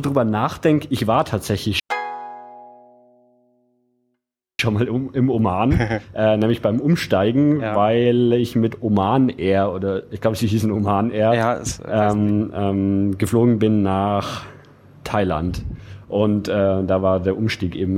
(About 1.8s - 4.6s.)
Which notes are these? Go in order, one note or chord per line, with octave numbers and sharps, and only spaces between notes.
B2 G#4 B4 G#5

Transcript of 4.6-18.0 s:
schon mal um, im Oman, äh, nämlich beim Umsteigen, ja. weil ich mit Oman Air oder ich glaube, sie hießen Oman Air, ja, ist, ähm, ähm, geflogen bin nach Thailand. Und äh, da war der Umstieg eben